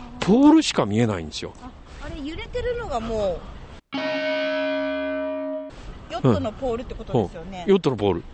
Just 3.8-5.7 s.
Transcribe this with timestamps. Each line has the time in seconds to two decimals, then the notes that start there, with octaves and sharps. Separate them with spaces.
3.94 C#4 D#5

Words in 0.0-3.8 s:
ポールしか見えないんですよ。ああれ揺れてるのがも